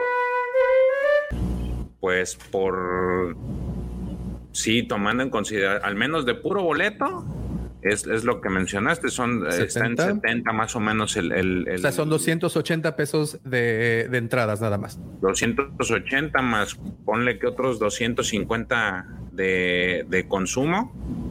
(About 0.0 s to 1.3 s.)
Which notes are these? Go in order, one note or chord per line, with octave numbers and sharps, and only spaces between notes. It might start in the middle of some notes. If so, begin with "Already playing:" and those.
Already playing: B4
C5
B4
C5
C#5
D5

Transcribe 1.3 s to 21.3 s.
Pues por sí, tomando en consideración, al menos de puro boleto, es, es lo que mencionaste, son eh, está en 70. 70 más o menos el, el, el O sea, son 280 pesos de, de entradas nada más. 280 más, ponle que otros 250 de, de consumo,